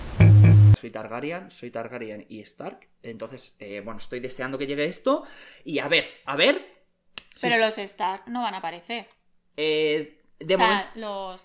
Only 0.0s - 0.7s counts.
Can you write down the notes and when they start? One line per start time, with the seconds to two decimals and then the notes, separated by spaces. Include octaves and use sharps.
0.20 G#2 E3
0.44 E3